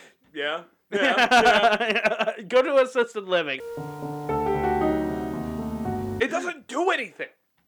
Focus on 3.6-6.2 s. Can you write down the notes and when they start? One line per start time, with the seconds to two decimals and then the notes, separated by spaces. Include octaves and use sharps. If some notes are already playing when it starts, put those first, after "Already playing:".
Already playing: A#4
3.77 D3
4.02 D3
4.29 D2 A4
4.46 G4
4.55 D2
4.63 F#4
4.81 F#3 D#4
5.06 C3
5.33 D#2
5.58 A3
5.85 G1 F#4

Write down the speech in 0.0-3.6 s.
Yeah. Yeah. yeah. go to assisted living.